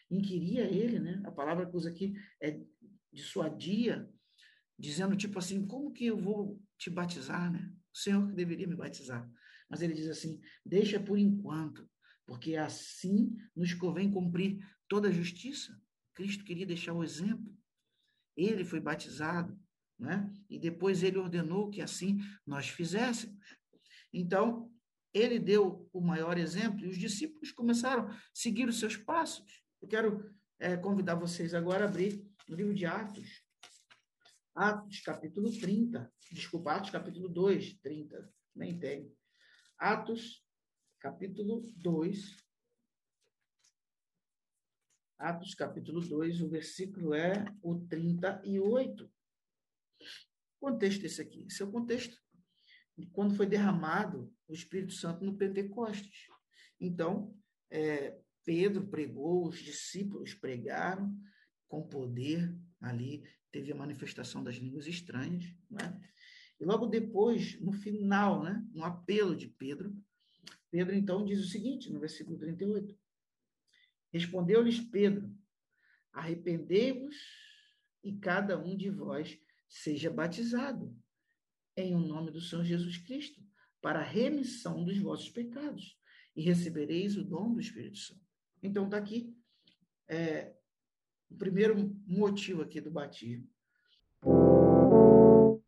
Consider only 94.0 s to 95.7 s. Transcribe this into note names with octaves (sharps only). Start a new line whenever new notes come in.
F2 C3 E3 G3 C4
E2 C#3 F#3 A3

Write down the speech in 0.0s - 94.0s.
inquiria ele, né? A palavra que usa aqui é dissuadia, dizendo tipo assim, como que eu vou te batizar, né? o Senhor que deveria me batizar. Mas ele diz assim: deixa por enquanto, porque assim nos convém cumprir toda a justiça. Cristo queria deixar o exemplo. Ele foi batizado, né? e depois ele ordenou que assim nós fizéssemos. Então, ele deu o maior exemplo e os discípulos começaram a seguir os seus passos. Eu quero é, convidar vocês agora a abrir o livro de Atos, Atos capítulo 30, desculpa, Atos capítulo 2, 30, nem tem. Atos capítulo 2, Atos capítulo 2, o versículo é o 38. Contexto esse aqui. Esse é o contexto de quando foi derramado o Espírito Santo no Pentecostes. Então, é, Pedro pregou, os discípulos pregaram com poder ali, teve a manifestação das línguas estranhas, né? E logo depois, no final, né, no apelo de Pedro, Pedro então diz o seguinte, no versículo 38. Respondeu-lhes Pedro: Arrependei-vos e cada um de vós seja batizado em o nome do Senhor Jesus Cristo, para a remissão dos vossos pecados, e recebereis o dom do Espírito Santo. Então, está aqui é, o primeiro motivo aqui do batismo.